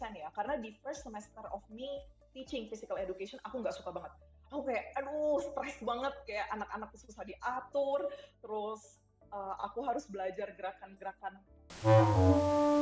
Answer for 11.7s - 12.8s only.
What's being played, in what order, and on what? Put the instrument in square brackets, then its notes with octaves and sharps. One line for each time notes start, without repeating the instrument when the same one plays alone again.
[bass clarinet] A2
G#2
F#2
[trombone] D4